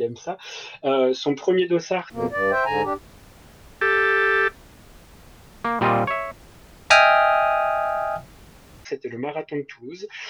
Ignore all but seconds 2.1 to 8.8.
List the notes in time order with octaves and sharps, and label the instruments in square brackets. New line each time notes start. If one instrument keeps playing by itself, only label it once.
[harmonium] F2 B2 A#3
G2 D5
C5 E5 G5
G#2 D3 G#5 A#5
D4 G4
[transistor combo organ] G4 A4
[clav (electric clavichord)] A#3
A#2 G3 C4 F4 D#5
C#5 E5
[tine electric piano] D#5 E5 G5 G#5 D#6 F6